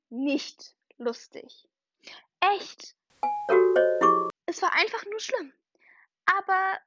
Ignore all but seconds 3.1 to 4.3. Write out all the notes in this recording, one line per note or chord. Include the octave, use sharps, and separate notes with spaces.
G#5
F#4 G4 A4 A#4 C#5
C5 C#5 D#5
E4 G4 G#4 C#6 D6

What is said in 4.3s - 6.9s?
es war einfach nur schlimm. Aber